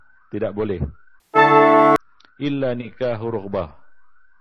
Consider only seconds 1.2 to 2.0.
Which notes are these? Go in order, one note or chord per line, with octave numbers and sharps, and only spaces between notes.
D3 A3 E4 A4 A5